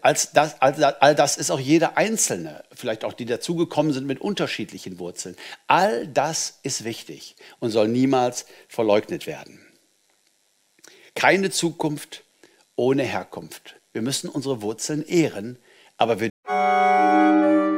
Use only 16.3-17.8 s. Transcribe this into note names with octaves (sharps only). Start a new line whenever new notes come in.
G3 G#4 F#5 C#6
D#4
D5